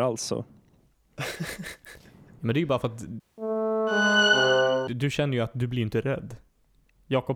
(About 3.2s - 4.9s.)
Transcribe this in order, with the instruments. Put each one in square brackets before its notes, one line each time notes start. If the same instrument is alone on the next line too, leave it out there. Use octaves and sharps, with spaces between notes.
[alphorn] A3
[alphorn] G#3 [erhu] F#6
[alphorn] C3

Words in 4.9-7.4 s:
du du känner ju att du blir inte rädd. Jakob